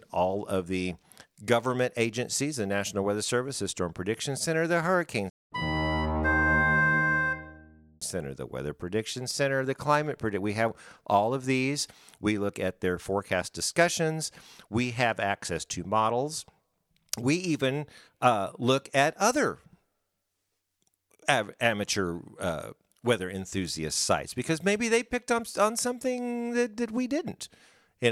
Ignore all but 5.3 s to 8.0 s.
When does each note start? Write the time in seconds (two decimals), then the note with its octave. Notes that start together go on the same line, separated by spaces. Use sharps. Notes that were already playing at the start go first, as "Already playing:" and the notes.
5.54 D#2 D#3 B5
6.24 C5